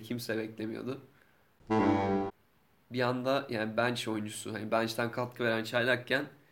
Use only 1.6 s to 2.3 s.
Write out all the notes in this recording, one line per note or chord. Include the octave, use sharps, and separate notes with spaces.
A2
G2